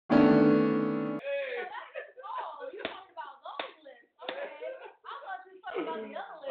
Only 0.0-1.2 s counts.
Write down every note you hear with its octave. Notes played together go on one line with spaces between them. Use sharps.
D3 D#3 A3 B3 C#4 D4